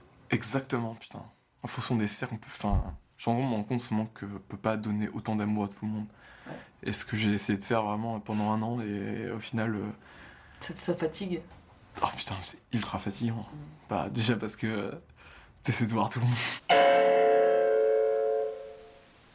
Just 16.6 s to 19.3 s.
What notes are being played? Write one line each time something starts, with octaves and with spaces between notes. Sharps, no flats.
A4 C5 C#5 F5 F#5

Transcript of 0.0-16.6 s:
Exactement, putain. En fonction des cercles, on peut. Enfin, j'en me rends compte seulement que je peux pas donner autant d'amour à tout le monde. Ouais. Et ce que j'ai essayé de faire vraiment pendant un an, et au final. euh, Ça, ça fatigue. Oh putain, c'est ultra fatigant. Bah, déjà parce que euh, t'essaies de voir tout le monde,